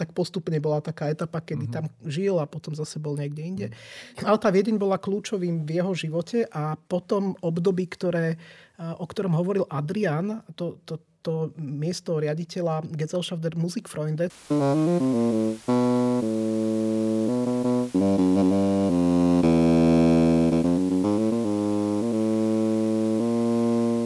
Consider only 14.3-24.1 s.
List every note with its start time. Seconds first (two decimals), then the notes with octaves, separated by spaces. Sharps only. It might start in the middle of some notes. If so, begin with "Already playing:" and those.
14.50 D3
14.60 C#3
14.74 D#3
14.87 F3
15.00 C3
15.13 A#2
15.31 A2
15.68 B2
16.22 A2
17.28 B2
17.46 B2
17.64 B2
17.94 F#2
18.01 G2
18.18 F#2
18.36 G2
18.43 F#2
18.51 G2
18.90 F2
19.43 E2
20.51 E2
20.64 F2
20.78 F#2
20.90 F#2
21.04 G#2
21.18 A2
21.32 A#2
21.44 G#2
22.02 A#2
22.12 A2
23.20 A#2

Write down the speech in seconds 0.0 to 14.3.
tak postupne bola taká etapa, kedy mm. tam žil a potom zase bol niekde inde. Mm. Ale tá Viedeň bola kľúčovým v jeho živote a potom období, ktoré, e, o ktorom hovoril Adrian, to, to, to miesto riaditeľa Gesellschaft der Musikfreunde